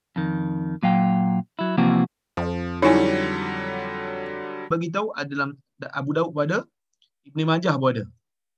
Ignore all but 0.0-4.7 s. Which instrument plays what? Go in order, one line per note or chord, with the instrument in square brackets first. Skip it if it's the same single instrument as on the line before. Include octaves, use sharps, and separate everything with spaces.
[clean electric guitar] F2 D#3
A#2 F#3 F5 G5
F#3 E4
C3 E3 F3 A#3 C4 F#4
[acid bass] F2 [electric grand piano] F3
[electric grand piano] D3 F#3 G3 [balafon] D#4 E4 G#5 [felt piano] C#5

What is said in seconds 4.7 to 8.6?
bagi tahu dalam Abu Daud pun ada, Ibn Majah pun ada.